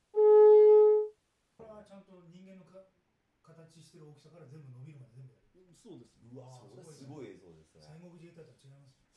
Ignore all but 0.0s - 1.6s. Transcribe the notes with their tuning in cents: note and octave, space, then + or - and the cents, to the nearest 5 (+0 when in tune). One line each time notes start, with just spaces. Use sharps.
G#4 +40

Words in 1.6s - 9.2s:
これはちゃんと人間のか形してる大きさから全部伸びるまで全部やるそうですうわそれすごい映像ですね。戦国自衛隊とは違いますよ。